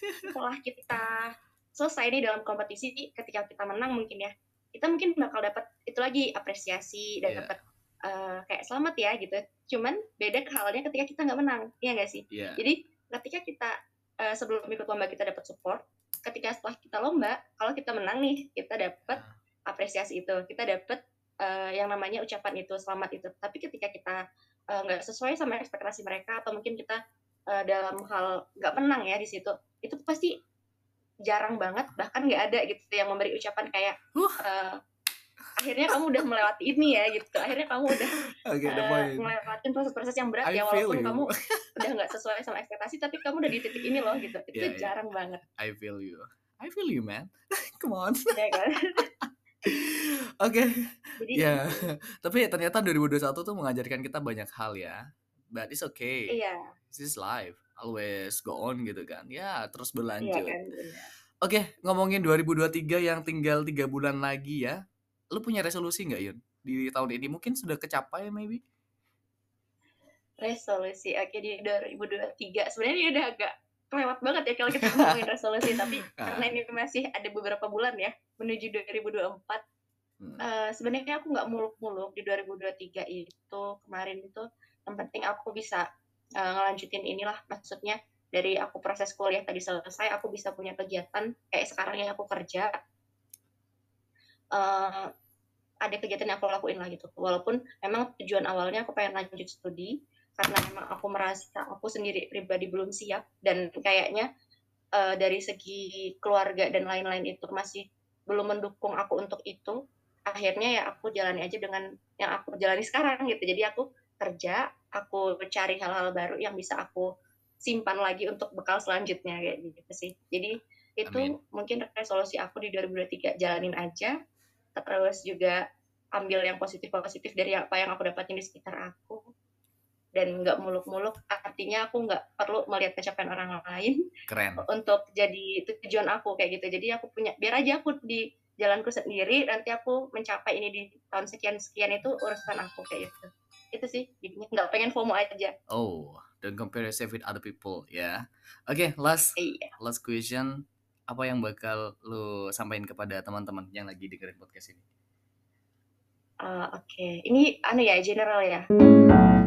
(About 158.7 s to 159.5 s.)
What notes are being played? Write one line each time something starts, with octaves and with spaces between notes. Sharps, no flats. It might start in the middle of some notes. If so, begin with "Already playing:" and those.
Already playing: G#3
A2 C#4
B1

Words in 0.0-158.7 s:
setelah kita selesai nih dalam kompetisi, ketika kita menang mungkin ya, kita mungkin bakal dapat itu lagi apresiasi dan Iya. dapat eh, kayak selamat ya gitu. Cuman beda halnya ketika kita nggak menang, iya nggak sih? Iya. Jadi ketika kita eh, sebelum ikut lomba kita dapat support, ketika setelah kita lomba, kalau kita menang nih, kita dapat apresiasi itu, kita dapat eh, yang namanya ucapan itu, selamat itu. Tapi ketika kita eh, nggak sesuai sama ekspektasi mereka, atau mungkin kita eh, dalam hal nggak menang ya di situ, itu pasti jarang banget, bahkan nggak ada gitu yang memberi ucapan kayak eh, akhirnya kamu udah melewati ini ya gitu, akhirnya kamu udah eh, point. ngelewatin proses-proses yang berat I ya walaupun you. kamu udah nggak sesuai sama ekspektasi tapi kamu udah di titik ini loh gitu itu iya. jarang banget I feel you. I feel you, man. Come on. ya kan Oke. jadi Ya. Tapi ternyata 2021 tuh mengajarkan kita banyak hal ya. But it's okay. iya This is life. Always go on gitu kan. Ya, terus iya berlanjut. kan benar. Oke, ngomongin 2023 yang tinggal tiga bulan lagi ya. Lu punya resolusi nggak Yun? Di tahun ini mungkin sudah kecapai maybe? resolusi oke di 2023 sebenarnya ini udah agak kelewat banget ya kalau kita ngomongin resolusi tapi Ah. karena ini masih ada beberapa bulan ya menuju 2024 Hmm. Eh, sebenarnya aku nggak muluk-muluk di 2023 itu kemarin itu yang penting aku bisa eh, ngelanjutin inilah maksudnya dari aku proses kuliah tadi selesai aku bisa punya kegiatan kayak sekarang yang aku kerja Eh, ada kegiatan yang aku lakuin lah gitu walaupun memang tujuan awalnya aku pengen lanjut studi karena memang aku merasa aku sendiri pribadi belum siap. Dan kayaknya eh, dari segi keluarga dan lain-lain itu masih belum mendukung aku untuk itu. Akhirnya ya aku jalani aja dengan yang aku jalani sekarang gitu. Jadi aku kerja aku cari hal-hal baru yang bisa aku simpan lagi untuk bekal selanjutnya kayak gitu sih. Jadi itu Amin. mungkin resolusi aku di 2023 jalanin aja. Terus juga ambil yang positif-positif dari apa yang aku dapatin di sekitar aku dan nggak muluk-muluk artinya aku nggak perlu melihat pencapaian orang lain Keren. untuk jadi tujuan aku kayak gitu jadi aku punya biar aja aku di jalanku sendiri nanti aku mencapai ini di tahun sekian sekian itu urusan aku kayak gitu itu sih jadinya nggak pengen FOMO aja Oh, don't compare yourself with other people ya. Oke, last iya last question. Apa yang bakal lu sampaikan kepada teman-teman yang lagi dengerin podcast ini? Eh, oke. Ini anu ya general ya?